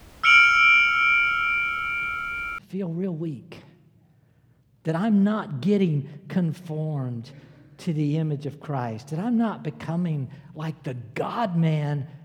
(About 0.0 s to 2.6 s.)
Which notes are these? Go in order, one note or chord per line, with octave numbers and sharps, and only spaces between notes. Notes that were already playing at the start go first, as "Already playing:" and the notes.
E6 F6 C#7 D7 F7 F#7